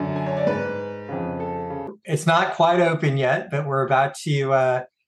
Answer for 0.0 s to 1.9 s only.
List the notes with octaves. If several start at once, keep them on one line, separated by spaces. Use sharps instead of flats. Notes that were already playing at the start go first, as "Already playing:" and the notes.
Already playing: F#2 D3
G#5
C#5
D5
G#2 B4
F2 C#3
A4
C#3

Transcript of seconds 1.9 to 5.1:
it's not quite open yet, but we're about to uh,